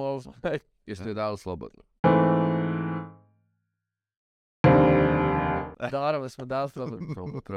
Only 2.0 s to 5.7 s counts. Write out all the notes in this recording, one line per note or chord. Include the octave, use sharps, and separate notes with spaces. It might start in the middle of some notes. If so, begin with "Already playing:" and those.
G#2 E3 A3 C4
F1 D#2 D3 G3 C4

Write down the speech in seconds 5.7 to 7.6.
Naravno smo dali slobodno.